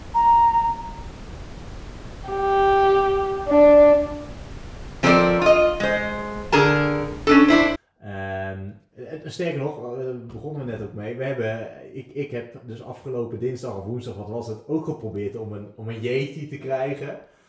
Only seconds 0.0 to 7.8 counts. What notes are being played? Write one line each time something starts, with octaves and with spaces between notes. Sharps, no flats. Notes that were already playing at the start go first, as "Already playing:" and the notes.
A#5
G4
D4
F3 C4 A4 A#4 C#5 D5
F4 D#5
G#3 C5
D3 G#4 A#4 A5
C#4 D4 A4
D4 E4 C5